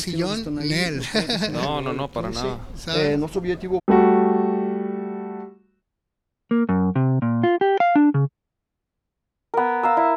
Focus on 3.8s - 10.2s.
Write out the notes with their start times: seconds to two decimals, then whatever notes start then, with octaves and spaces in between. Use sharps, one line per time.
3.88 G3 A3 F#4
6.51 A#3
6.69 F#2
6.96 C3
7.22 A#2
7.43 F4
7.61 G4
7.80 F5
7.95 D4
8.14 C#3
9.54 B3 A#4
9.83 F5 A#5 E6
9.97 E4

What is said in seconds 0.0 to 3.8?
sillón, Nel. No, no, no, para nada. Eh, nuestro objetivo